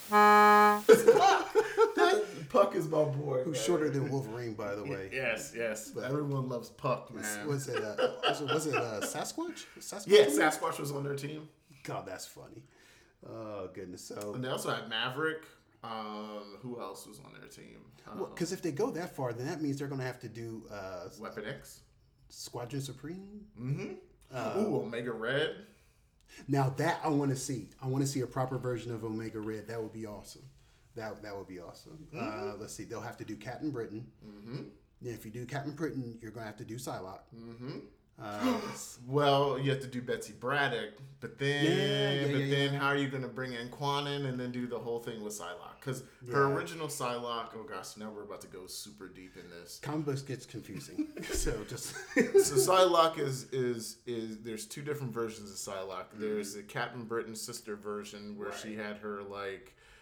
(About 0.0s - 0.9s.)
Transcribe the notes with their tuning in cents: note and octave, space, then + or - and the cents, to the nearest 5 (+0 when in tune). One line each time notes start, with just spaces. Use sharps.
G#3 +10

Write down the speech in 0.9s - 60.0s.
It's Puck. That- Puck is my boy. Who's man. shorter than Wolverine, by the way. Yes, yes. But Everyone loves Puck, man. Was it uh, was it, uh, Sasquatch? Sasquatch? yeah, Sasquatch was on their team. God, that's funny. Oh goodness. So And they also had Maverick. Um, who else was on their team? Um, because if they go that far, then that means they're going to have to do uh, Weapon X. Squadron Supreme. Mm-hmm. Uh, Ooh, Omega Red. Now that I want to see. I want to see a proper version of Omega Red. That would be awesome. That that would be awesome. Uh, let's see. They'll have to do Captain Britain. Mm-hmm. Yeah, if you do Captain Britain, you're going to have to do Psylocke. Mm-hmm. Uh, Well, you have to do Betsy Braddock, but then, Yeah, yeah, but yeah, then how are you going to bring in Kwannon and then do the whole thing with Psylocke? Because her original Psylocke. Oh gosh, now we're about to go super deep in this. comic books gets confusing. so just so Psylocke is is is there's two different versions of Psylocke. Mm-hmm. There's the Captain Britain sister version where she had her like